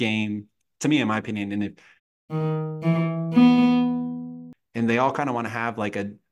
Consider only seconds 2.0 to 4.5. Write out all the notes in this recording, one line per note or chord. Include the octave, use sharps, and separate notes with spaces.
D#3
E3
B3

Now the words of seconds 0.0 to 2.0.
game, to me, in my opinion, and it,